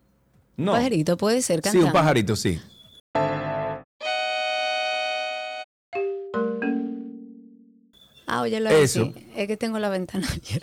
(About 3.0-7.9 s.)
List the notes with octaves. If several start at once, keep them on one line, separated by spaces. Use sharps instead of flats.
G#1 D3 C5 E5 A5
D#5 F#5
G4 F5
G3 A3 A#4 C6
A#3 C#4 A4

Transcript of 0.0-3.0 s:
No. Pajarito puede ser Sí, un pajarito, sí.